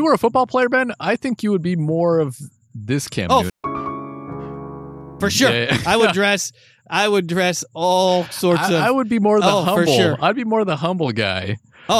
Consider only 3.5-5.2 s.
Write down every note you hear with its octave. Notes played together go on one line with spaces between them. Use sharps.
C#3 G#3 C#4 E4 C#6
D6
C#6
C#2 C#3 E3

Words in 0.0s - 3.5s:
were a football player, Ben, I think you would be more of this Cam. oh, Newton.